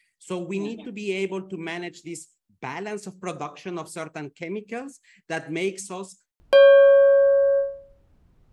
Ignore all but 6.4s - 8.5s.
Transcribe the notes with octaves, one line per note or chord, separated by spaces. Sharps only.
C#5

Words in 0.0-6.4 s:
So we need to be able to manage this balance of production of certain chemicals that makes us